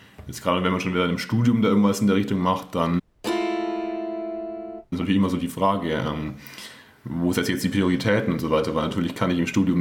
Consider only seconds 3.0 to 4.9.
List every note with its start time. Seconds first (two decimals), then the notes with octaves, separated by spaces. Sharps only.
3.24 G#3 A3 C#4 E4 F4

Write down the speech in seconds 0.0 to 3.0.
jetzt gerade wenn man schon wieder im Studium da irgendwas in der Richtung macht, dann